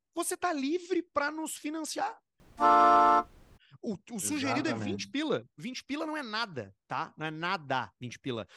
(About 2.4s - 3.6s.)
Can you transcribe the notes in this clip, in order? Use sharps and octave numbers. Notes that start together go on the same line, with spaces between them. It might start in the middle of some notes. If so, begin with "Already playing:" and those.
A#3 D4 F4 A4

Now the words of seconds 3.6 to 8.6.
O, o sugerido é 20 pila. 20 pila não é nada, tá? Não é nada 20 pila.